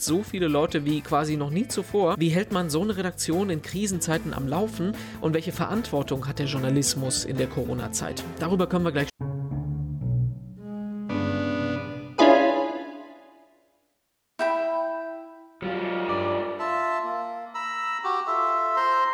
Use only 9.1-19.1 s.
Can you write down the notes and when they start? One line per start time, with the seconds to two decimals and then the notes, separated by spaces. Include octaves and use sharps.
9.21 C#3
9.51 D2
10.01 B1
10.60 G#3
11.09 G1 G2 C#3 B3 D4
11.52 A#1 C3
12.18 C#4 D4 E4 F4 G#4 B4
14.39 E4 G5 B5
15.62 G#2 F#3 G3 F4
16.09 G2 D5
16.59 F4 E5 A5
17.03 A#3
17.55 A#5 B5 E6
18.04 F#4 G4
18.27 F4 A4 E5
18.76 C5 A#5 C6